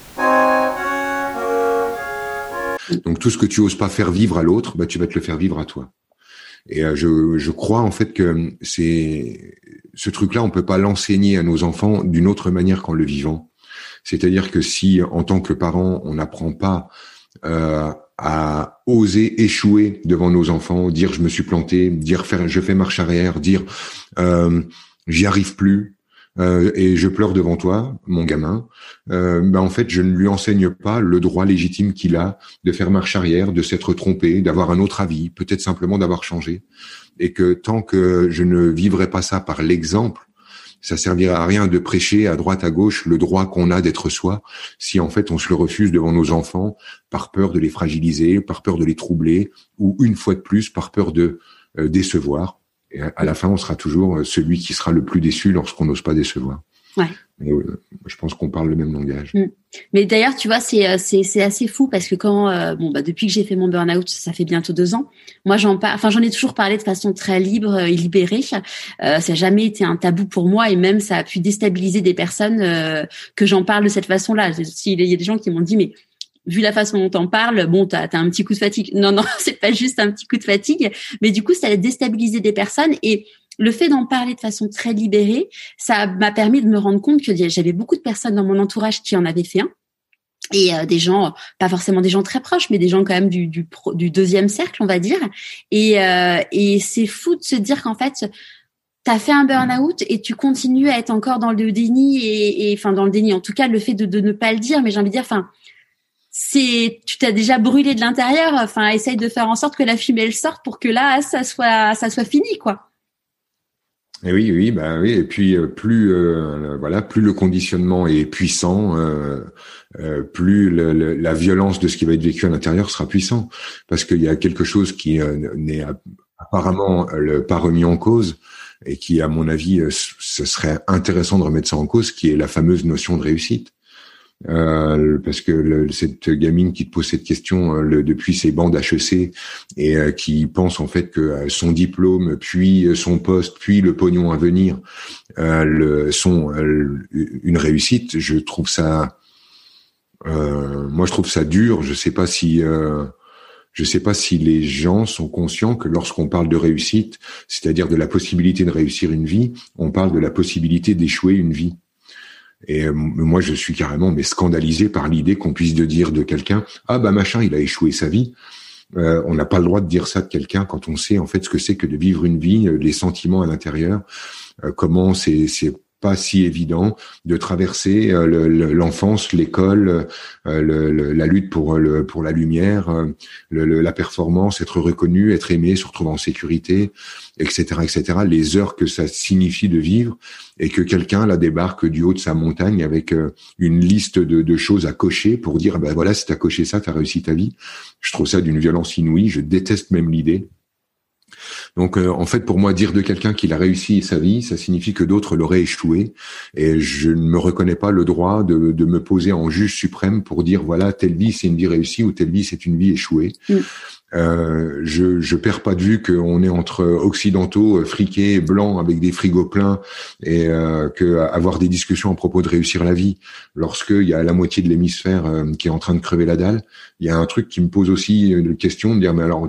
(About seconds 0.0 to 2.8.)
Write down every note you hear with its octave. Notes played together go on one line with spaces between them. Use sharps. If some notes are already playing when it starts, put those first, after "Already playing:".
C4 D#4 F#4 C#5 G#5
C#4 F#4 C#5 F#5
A#3 C#4 F#4 A#4
G#4 C#5 F5
C#4 F4 A#4 C#5